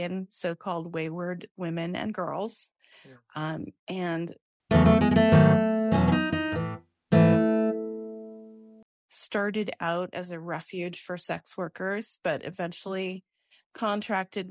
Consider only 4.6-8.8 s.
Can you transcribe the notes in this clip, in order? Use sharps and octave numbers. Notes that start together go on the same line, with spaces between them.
E2 C#3 F#3 A3
A3
G#3
G#3
A3
G#2 D#3 F#3
E2 B2 F#3 C#4
C#4
D#4
D#4
A2 E3
G#2 E3 A3